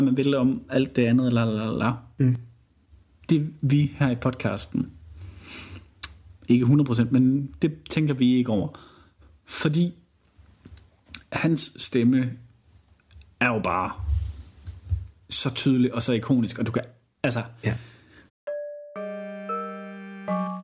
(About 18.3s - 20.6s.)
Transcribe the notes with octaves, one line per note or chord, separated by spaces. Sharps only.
D5
G3 G#4 D#5
A#4
F#3 G#5 C#6 D6